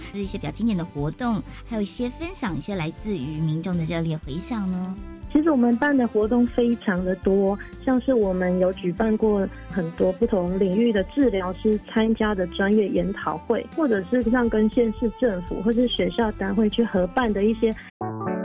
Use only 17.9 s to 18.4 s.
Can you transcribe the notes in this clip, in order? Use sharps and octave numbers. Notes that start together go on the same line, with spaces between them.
A2 F#4
G4
F#3 A3 D4 F#4